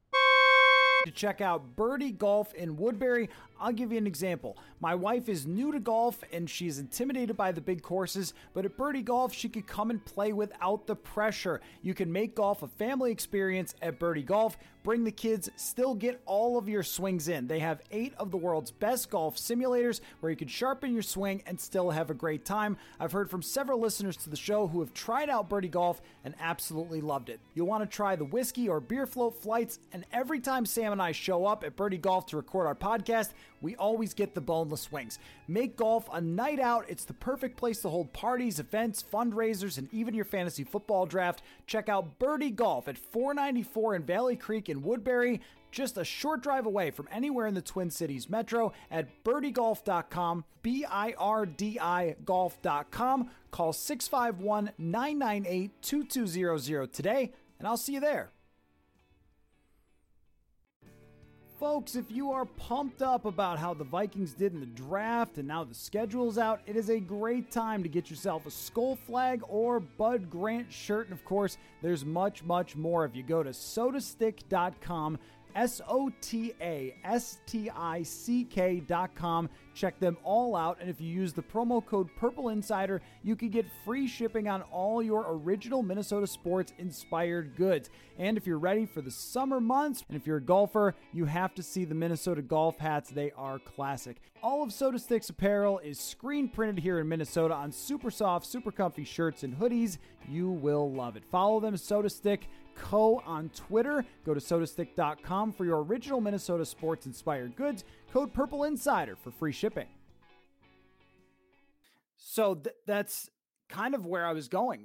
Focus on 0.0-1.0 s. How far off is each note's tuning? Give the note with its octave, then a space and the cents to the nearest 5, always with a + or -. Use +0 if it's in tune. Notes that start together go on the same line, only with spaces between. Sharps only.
C5 +0 C#6 +0